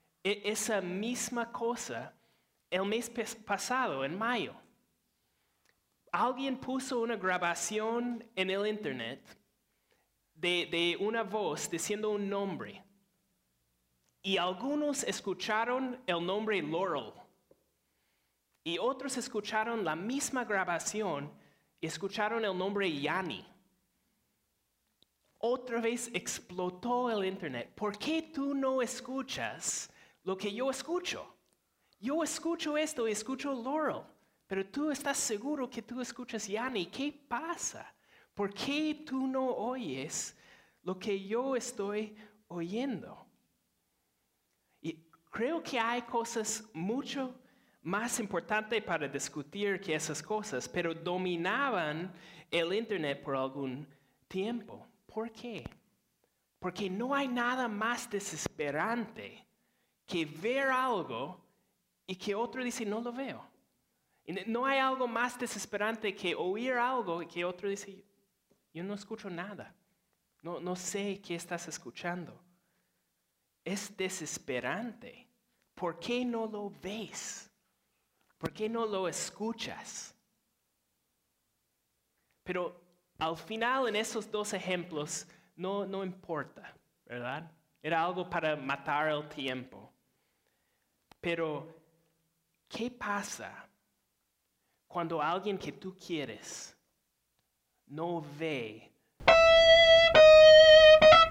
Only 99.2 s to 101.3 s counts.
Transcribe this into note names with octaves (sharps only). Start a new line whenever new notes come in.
E5
D#5
D#5
E5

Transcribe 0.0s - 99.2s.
esa misma cosa el mes pasado, en mayo. Alguien puso una grabación en el internet de, de, una voz diciendo un nombre. Y algunos escucharon el nombre Laurel. Y otros escucharon la misma grabación y escucharon el nombre Yanni. Otra vez explotó el internet. ¿Por qué tú no escuchas lo que yo escucho. Yo escucho esto escucho Laurel, pero tú estás seguro que tú escuchas Yanni. ¿Qué pasa? ¿Por qué tú no oyes lo que yo estoy oyendo? Y creo que hay cosas mucho más importantes para discutir que esas cosas, pero dominaban el Internet por algún tiempo. ¿Por qué? Porque no hay nada más desesperante que ver algo y que otro dice, no lo veo. no hay algo más desesperante que oír algo y que otro dice, yo no escucho nada. No, no sé qué estás escuchando. Es desesperante. ¿Por qué no lo ves? ¿Por qué no lo escuchas? Pero al final en esos dos ejemplos no, no importa, ¿verdad? Era algo para matar el tiempo. Pero, ¿qué pasa cuando alguien que tú quieres no ve